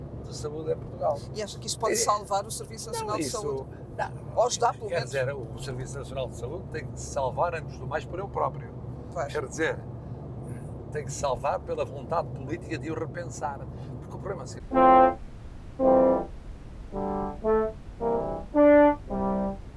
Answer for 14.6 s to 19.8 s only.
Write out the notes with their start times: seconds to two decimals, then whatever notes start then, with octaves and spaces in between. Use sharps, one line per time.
14.71 A2 F3 C4
15.80 F2 E3 G3 C4
16.90 D2 D3 G3
17.45 A3
17.99 D2 C3 E3 G3 A#3
18.54 D4
19.09 C2 C3 G3